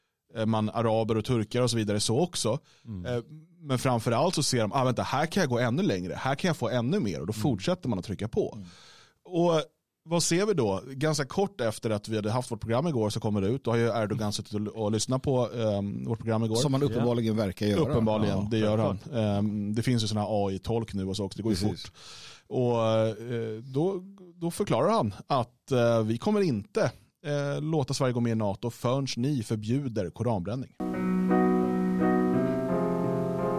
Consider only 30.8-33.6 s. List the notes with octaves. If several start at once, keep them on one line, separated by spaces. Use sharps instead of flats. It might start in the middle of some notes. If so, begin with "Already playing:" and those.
Already playing: F#3 B3 D#4 F#4
F#3
B3 D#4 F#4
F#3
B3 D#4 F#4
C3
F3 G#3
C3
F3 G#3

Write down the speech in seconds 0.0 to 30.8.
eh, man araber och turkar och så vidare så också. Mm. Ehm, men framförallt så ser de, ah, vänta, här kan jag gå ännu längre, här kan jag få ännu mer och då mm. fortsätter man att trycka på. Mm. Och vad ser vi då? Ganska kort efter att vi hade haft vårt program igår så kommer det ut. Då har ju Erdogan suttit och, och lyssnat på um, vårt program igår. Som han uppenbarligen yeah. verkar göra. Uppenbarligen, ja, det gör han. Um, det finns ju sådana AI-tolk nu och så också, det går ju fort. Och uh, då, då förklarar han att uh, vi kommer inte uh, låta Sverige gå med i NATO förrän ni förbjuder koranbränning.